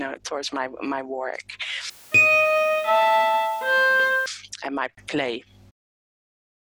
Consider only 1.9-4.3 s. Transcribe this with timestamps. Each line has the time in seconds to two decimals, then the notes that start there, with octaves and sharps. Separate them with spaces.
2.14 D#5 D#7
2.87 E5 A5
3.64 C5